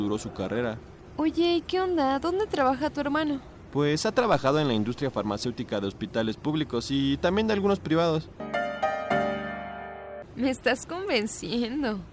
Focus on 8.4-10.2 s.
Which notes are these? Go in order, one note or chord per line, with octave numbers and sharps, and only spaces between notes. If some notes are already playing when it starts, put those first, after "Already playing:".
Already playing: D2 D3 G3 D#5
D5 F5
D#5 G5
D2 D3 G3 D5 F5